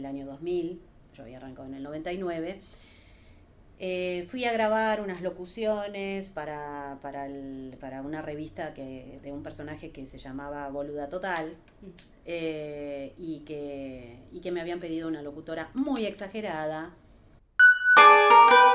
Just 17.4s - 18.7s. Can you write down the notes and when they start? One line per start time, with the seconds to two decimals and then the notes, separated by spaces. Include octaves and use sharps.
17.59 F#6
17.97 G#4 D5 A5 D6
18.30 A#4
18.48 B4 G5